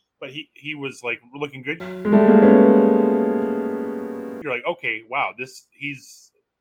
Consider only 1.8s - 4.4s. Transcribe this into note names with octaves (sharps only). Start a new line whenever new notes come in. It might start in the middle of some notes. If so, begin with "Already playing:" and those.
Already playing: F#3
G#3
G3 A3
G#3 A#3
B3 C#4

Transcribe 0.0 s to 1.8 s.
but he he was like looking good.